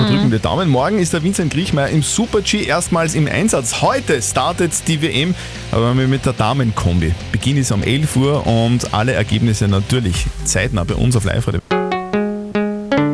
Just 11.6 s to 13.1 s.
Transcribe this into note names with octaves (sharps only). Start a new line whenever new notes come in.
F#3 G#4
F#4
G#3
G#3
C#4
D3 D4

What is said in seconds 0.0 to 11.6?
Mhm. Drücken die Daumen. Morgen ist der Vincent Griechmeier im Super-G erstmals im Einsatz. Heute startet die WM, aber mit der Damenkombi. Beginn ist um 11 Uhr und alle Ergebnisse natürlich zeitnah bei uns auf Live-Radio.